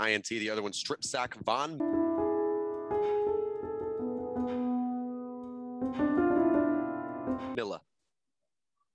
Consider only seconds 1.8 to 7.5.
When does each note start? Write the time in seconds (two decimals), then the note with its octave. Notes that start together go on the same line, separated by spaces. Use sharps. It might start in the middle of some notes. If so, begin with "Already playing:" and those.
Already playing: D4 E4
1.93 E4
2.18 G#4
2.91 G#4
3.27 A4
3.63 A4
3.81 A4
3.99 B3
4.18 B3
4.36 B3
5.82 C4
5.99 D4
6.17 F4
6.30 D4
6.36 E4
6.54 D4
7.27 C4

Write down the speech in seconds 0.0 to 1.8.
INT, the other one strip sack Von